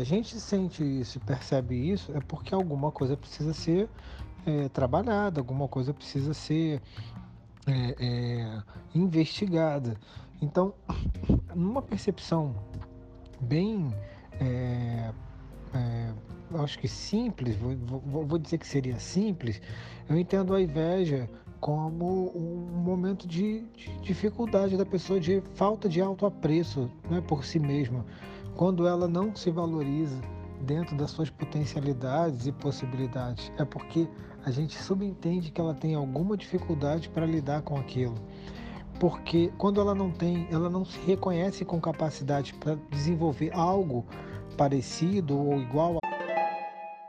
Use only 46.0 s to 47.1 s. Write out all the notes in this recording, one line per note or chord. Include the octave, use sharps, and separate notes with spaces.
A5
D5
C5
E5
G#5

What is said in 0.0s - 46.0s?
gente sente isso e percebe isso, é porque alguma coisa precisa ser é, trabalhada, alguma coisa precisa ser é, é, investigada. Então, numa percepção bem, é, é, acho que simples, vou, vou dizer que seria simples, eu entendo a inveja como um momento de, de dificuldade da pessoa, de falta de autoapreço né, por si mesma quando ela não se valoriza dentro das suas potencialidades e possibilidades. É porque a gente subentende que ela tem alguma dificuldade para lidar com aquilo. Porque quando ela não tem, ela não se reconhece com capacidade para desenvolver algo parecido ou igual